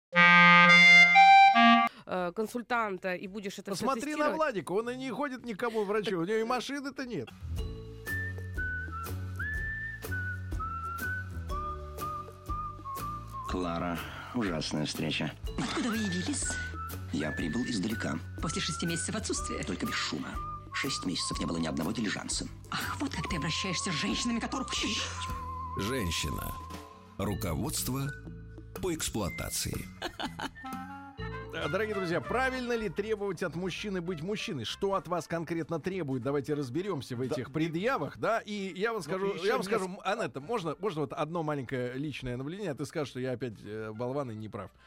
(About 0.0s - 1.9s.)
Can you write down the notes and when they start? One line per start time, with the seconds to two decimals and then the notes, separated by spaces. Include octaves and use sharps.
0.14 F3
0.68 F5
1.14 G5
1.54 A#3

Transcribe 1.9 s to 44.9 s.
э, консультанта и будешь это Посмотри на. Владика, он и не ходит никому врачу, у него и машины-то нет. Клара, ужасная встреча. Откуда вы явились? Я прибыл издалека, После шести месяцев отсутствия. только без шума. Шесть месяцев не было ни одного дилижанса. Ах, вот как ты обращаешься с женщинами, которых... Женщина. Руководство по эксплуатации. Да, Дорогие друзья, правильно ли требовать от мужчины быть мужчиной? Что от вас конкретно требует? Давайте разберемся в этих предъявах, да. И я вам скажу, еще я вам скажу, М, Анетта, можно, можно вот одно маленькое личное наблюдение, а ты скажешь, что я опять э, болван и не прав.